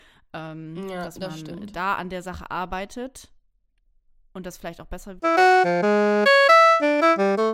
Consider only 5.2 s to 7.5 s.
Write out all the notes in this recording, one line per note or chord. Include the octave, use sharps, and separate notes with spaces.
E4
F#4
F3
G#3
C#5
E5
D4
E4
G3
A3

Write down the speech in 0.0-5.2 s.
ähm, ja, dass das man stimmt. da an der Sache arbeitet und das vielleicht auch besser